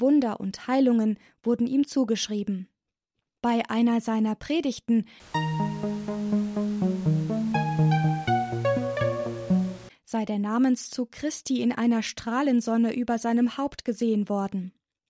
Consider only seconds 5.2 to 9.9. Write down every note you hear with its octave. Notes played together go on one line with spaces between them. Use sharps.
D#3 A#5
G#3
G#3
G#3
G#3
G#3
F#3
D#3
A3
D#3 G#5
D#3
G5
D#3
A#2 F#5
A#2
C#5
B3
D5
A#2 C#5
A#2
F#3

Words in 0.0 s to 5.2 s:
Wunder und Heilungen wurden ihm zugeschrieben. Bei einer seiner Predigten